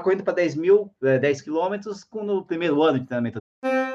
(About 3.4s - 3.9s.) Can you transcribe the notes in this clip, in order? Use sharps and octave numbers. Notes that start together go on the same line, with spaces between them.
C4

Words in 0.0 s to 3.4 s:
correndo para 10 mil, é, 10 quilômetros no primeiro ano de treinamento